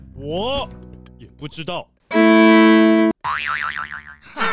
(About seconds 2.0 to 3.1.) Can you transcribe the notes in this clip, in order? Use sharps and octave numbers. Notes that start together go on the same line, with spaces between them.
A3 E4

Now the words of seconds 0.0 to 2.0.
我也不知道。